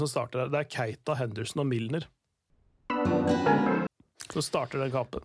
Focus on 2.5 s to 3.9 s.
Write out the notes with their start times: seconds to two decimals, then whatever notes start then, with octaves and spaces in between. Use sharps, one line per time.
2.90 B3 D4 B5 E6
3.05 F#2 D#3 G3 F4 C5
3.27 A#3 C#4 F#4 B4
3.46 D3 G#3 B3 G#4 A#4 G#5 A#5
3.66 F3 D#4 A4 C5